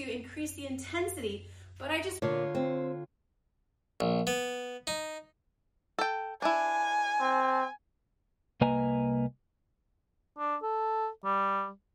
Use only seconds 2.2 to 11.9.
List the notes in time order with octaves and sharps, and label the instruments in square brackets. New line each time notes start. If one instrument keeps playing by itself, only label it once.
[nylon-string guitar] A#2 [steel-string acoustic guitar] D3 F4 C#5
[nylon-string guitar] C4
[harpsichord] A#1
B3
D#4
[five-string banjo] A4 G5
[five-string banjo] D4 E4 [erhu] G#5
[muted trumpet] C4
[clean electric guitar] C2 A#3 B4 D#5 G#5 A#5
[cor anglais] D4
A4
G3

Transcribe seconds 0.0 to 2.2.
increase the intensity. But I just